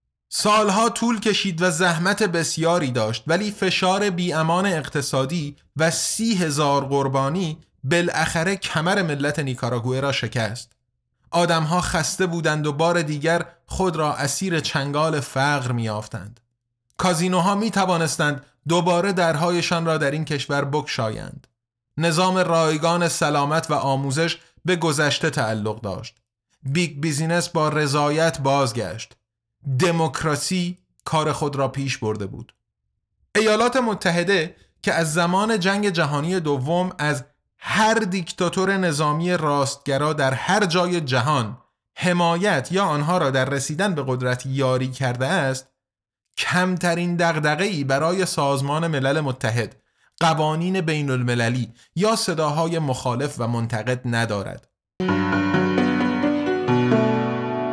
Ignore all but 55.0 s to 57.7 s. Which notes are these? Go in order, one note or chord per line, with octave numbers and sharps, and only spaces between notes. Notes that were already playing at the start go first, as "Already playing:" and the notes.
Already playing: F#3
G2
G2
F#3
B3
B3
D4
F#4
B2
A3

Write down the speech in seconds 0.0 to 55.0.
سالها طول کشید و زحمت بسیاری داشت ولی فشار بیامان اقتصادی و سی هزار قربانی بالاخره کمر ملت نیکاراگوئه را شکست. آدمها خسته بودند و بار دیگر خود را اسیر چنگال فقر میافتند. کازینوها می توانستند دوباره درهایشان را در این کشور بگشایند. نظام رایگان سلامت و آموزش به گذشته تعلق داشت. big business با رضایت بازگشت. دموکراسی کار خود را پیش برده بود. ایالات متحده که از زمان جنگ جهانی دوم از هر دیکتاتور نظامی راستگرا در هر جای جهان حمایت یا آنها را در رسیدن به قدرت یاری کرده است کمترین دغدغه‌ای برای سازمان ملل متحد قوانین بین المللی یا صداهای مخالف و منتقد ندارد.